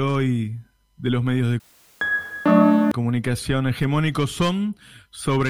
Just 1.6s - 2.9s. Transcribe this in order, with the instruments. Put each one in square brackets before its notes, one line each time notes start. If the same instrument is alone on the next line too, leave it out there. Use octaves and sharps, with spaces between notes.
[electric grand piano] G#6
[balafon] F#3 A3 C#6 [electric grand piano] D4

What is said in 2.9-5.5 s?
comunicación hegemónicos son sobre